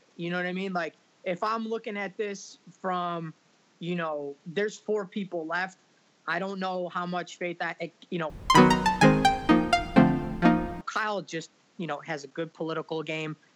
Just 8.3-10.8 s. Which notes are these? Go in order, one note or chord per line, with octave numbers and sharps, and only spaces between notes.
C6
D#3 F#3 B3 B5
A#5
A5
D#3 G#3 C4 G#5
G5
F3 A#3 D#4
F5
D3 F3 A3 C4
F3 A#3 D#4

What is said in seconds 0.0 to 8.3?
You know what I mean? Like if I'm looking at this from, you know, there's four people left. I don't know how much faith I, you know.